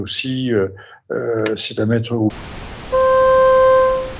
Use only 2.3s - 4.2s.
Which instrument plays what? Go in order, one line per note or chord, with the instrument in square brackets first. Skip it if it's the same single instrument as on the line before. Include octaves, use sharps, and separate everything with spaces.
[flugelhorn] C5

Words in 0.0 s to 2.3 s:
aussi, euh, euh, c'est à mettre au